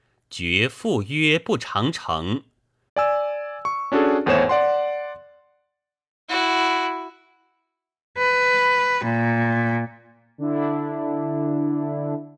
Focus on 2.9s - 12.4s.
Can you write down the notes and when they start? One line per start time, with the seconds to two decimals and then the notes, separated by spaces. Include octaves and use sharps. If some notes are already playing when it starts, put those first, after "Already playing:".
2.96 D5 G#5 E6
3.65 C#6
3.92 C#4 D4 F#4 G#4 A4
4.26 G#1 E2 A2 C5 C#5 E7
4.49 D5 F#5 C6
6.29 E4 F#4
8.18 B4
9.04 A#2
10.38 D3 D4 E4